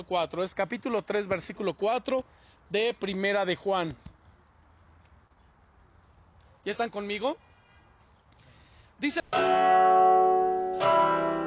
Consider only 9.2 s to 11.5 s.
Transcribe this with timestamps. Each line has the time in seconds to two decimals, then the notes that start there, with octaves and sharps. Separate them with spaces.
9.33 F#3 A3 C#4 F#4
10.80 E3 G3 C4 E4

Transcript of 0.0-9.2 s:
4. Es capítulo 3, versículo 4 de Primera de Juan. ¿Ya están conmigo? Dice